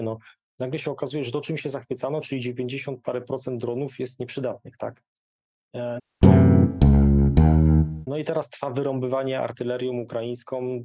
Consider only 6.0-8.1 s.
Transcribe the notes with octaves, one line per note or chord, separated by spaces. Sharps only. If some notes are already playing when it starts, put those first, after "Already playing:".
F#2 A2 C3 E3
C#2
D#2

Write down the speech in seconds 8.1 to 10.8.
No i teraz trwa wyrąbywanie artylerią ukraińską